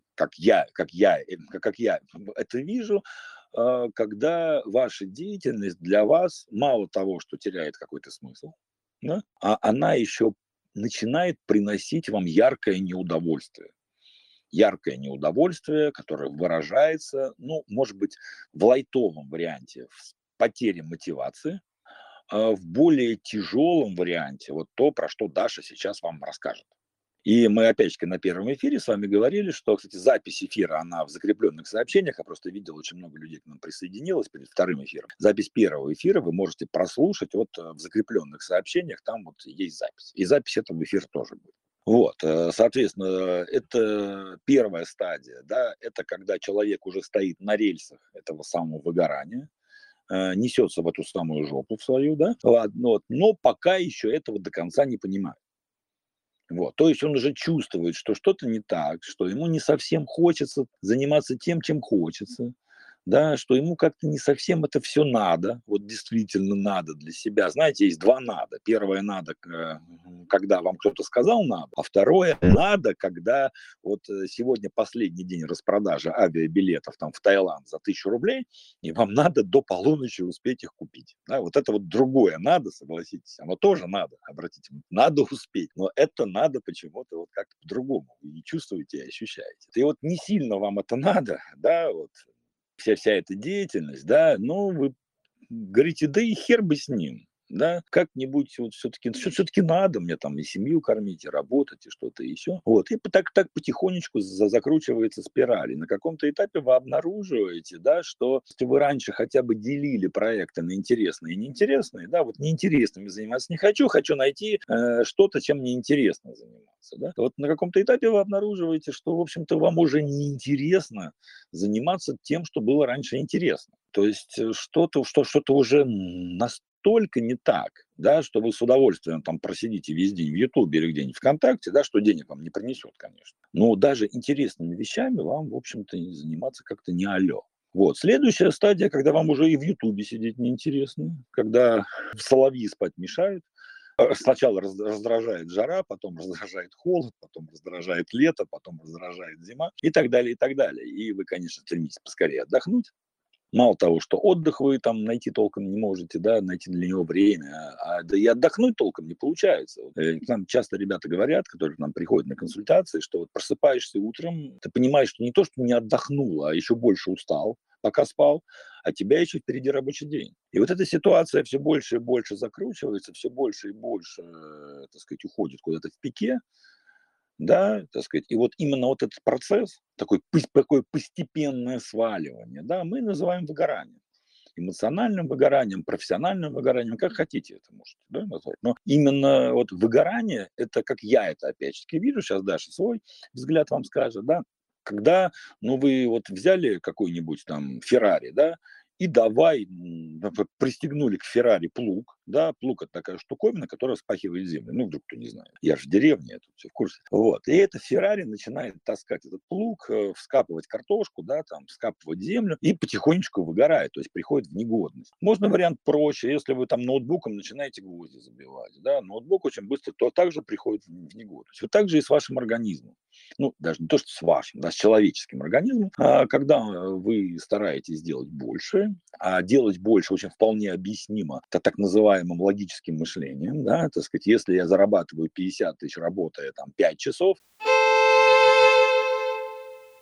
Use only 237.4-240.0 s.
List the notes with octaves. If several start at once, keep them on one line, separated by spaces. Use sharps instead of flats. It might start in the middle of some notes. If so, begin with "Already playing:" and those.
A4 C5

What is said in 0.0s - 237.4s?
как я, как я, э, как я это вижу, когда ваша деятельность для вас мало того, что теряет какой-то смысл, да, а она еще начинает приносить вам яркое неудовольствие. Яркое неудовольствие, которое выражается, ну, может быть, в лайтовом варианте, в потере мотивации, а в более тяжелом варианте, вот то, про что Даша сейчас вам расскажет. И мы опять-таки на первом эфире с вами говорили, что, кстати, запись эфира, она в закрепленных сообщениях, я просто видел, очень много людей к нам присоединилось перед вторым эфиром. Запись первого эфира вы можете прослушать вот э, в закрепленных сообщениях, там вот есть запись. И запись этого эфира тоже будет. Вот, э, соответственно, это первая стадия, да, это когда человек уже стоит на рельсах этого самого выгорания, э, несется в эту самую жопу в свою, да, ладно, вот, но пока еще этого до конца не понимает. Вот. То есть он уже чувствует, что что-то не так, что ему не совсем хочется заниматься тем, чем хочется, да, что ему как-то не совсем это все надо, вот действительно надо для себя. Знаете, есть два надо. Первое надо, э, когда вам кто-то сказал надо, а второе надо, когда вот э, сегодня последний день распродажи авиабилетов там в Таиланд за тысячу рублей, и вам надо до полуночи успеть их купить. Да, вот это вот другое надо, согласитесь, оно тоже надо, обратите, надо успеть, но это надо почему-то вот как-то по-другому, не чувствуете и ощущаете. И вот не сильно вам это надо, да, вот вся, вся эта деятельность, да, ну, вы говорите, да и хер бы с ним да, как-нибудь вот все-таки, все-таки надо мне там и семью кормить, и работать, и что-то еще. Вот, и так, так потихонечку за, закручивается спираль. И на каком-то этапе вы обнаруживаете, да, что если вы раньше хотя бы делили проекты на интересные и неинтересные, да, вот неинтересными заниматься не хочу, хочу найти э, что-то, чем мне интересно заниматься, да. Вот на каком-то этапе вы обнаруживаете, что, в общем-то, вам уже неинтересно заниматься тем, что было раньше интересно. То есть э, что-то, что, что-то уже настолько не так, да, что вы с удовольствием там просидите весь день в Ютубе или где-нибудь ВКонтакте, да, что денег вам не принесет, конечно. Но даже интересными вещами вам, в общем-то, заниматься как-то не алё. Вот. Следующая стадия, когда вам уже и в Ютубе сидеть неинтересно, когда соловьи спать мешают, э, сначала раздражает жара, потом раздражает холод, потом раздражает лето, потом раздражает зима и так далее, и так далее. И вы, конечно, стремитесь поскорее отдохнуть, мало того, что отдых вы там найти толком не можете, да, найти для него время, а, да и отдохнуть толком не получается. Э, к нам часто ребята говорят, которые к нам приходят на консультации, что вот просыпаешься утром, ты понимаешь, что не то, что не отдохнул, а еще больше устал, пока спал, а тебя еще впереди рабочий день. И вот эта ситуация все больше и больше закручивается, все больше и больше, э, так сказать, уходит куда-то в пике, да, так сказать, и вот именно вот этот процесс, такой, такое постепенное сваливание, да, мы называем выгоранием. Эмоциональным выгоранием, профессиональным выгоранием, как хотите это можете да, назвать. Но именно вот выгорание, это как я это опять-таки вижу, сейчас Даша свой взгляд вам скажет, да, когда, ну, вы вот взяли какой-нибудь там Феррари, да, и давай пристегнули к Феррари плуг, да, плуг это такая штуковина, которая спахивает землю, ну, вдруг кто не знает, я же в деревне, я тут все в курсе, вот, и это Феррари начинает таскать этот плуг, э, вскапывать картошку, да, там, вскапывать землю, и потихонечку выгорает, то есть приходит в негодность. Можно вариант проще, если вы там ноутбуком начинаете гвозди забивать, да, ноутбук очень быстро, то также приходит в негодность. Вот так же и с вашим организмом, ну, даже не то, что с вашим, да, с человеческим организмом, а когда вы стараетесь сделать больше, а делать больше очень вполне объяснимо это так называемым логическим мышлением, да, так сказать, если я зарабатываю 50 тысяч, работая там 5 часов,